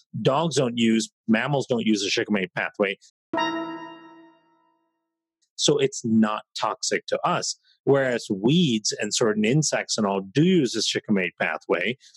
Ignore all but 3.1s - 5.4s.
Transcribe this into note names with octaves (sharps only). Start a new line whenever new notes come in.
E4 A#5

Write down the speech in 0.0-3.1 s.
dogs don't use, mammals don't use the shikimate pathway.